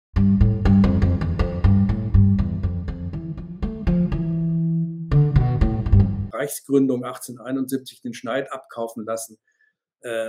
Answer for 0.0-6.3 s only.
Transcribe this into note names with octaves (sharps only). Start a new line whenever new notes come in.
G2
A2
G2
F2
F2
E2
F2
G2
A2
G2
E2
F2
F2
E3
F3
A3
F3
E3
D3
B2
A2
A2
G2
F2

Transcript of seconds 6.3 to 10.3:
Reichsgründung 1871 den Schneid abkaufen lassen äh,